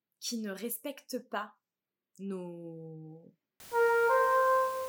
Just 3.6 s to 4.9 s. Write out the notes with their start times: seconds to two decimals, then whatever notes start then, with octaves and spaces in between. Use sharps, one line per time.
3.73 A#4
4.09 C5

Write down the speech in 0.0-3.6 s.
qui ne respectent pas nos,